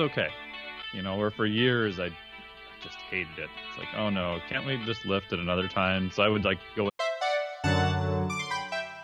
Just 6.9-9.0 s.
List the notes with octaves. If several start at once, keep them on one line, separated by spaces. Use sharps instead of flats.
C5 E5
D5 F#5
F#2 D3 F#3 F#5 A5
D6
C6
G5 B5
E5 G5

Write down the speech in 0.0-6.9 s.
okay. You know, where for years I just hated it. It's like, oh no, can't we just lift it another time? So I would like go